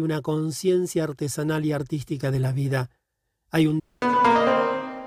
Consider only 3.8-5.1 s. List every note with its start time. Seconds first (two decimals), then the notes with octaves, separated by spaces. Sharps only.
4.02 B3
4.13 B3
4.24 A#3
4.36 D#5
4.47 C4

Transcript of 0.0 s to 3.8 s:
una conciencia artesanal y artística de la vida, hay un